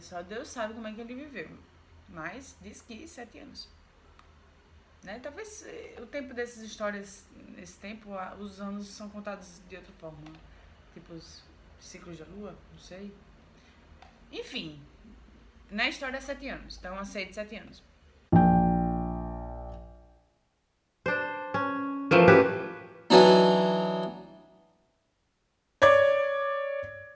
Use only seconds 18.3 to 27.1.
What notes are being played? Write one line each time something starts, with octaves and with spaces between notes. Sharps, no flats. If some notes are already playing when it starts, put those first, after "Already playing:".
A#1 G5
D4 C5
C#4
E3 F3 A3 A#3
C#4 F#4 G4 B4
E3 F#3 D4 D#4
C#5 D5 D6 G#6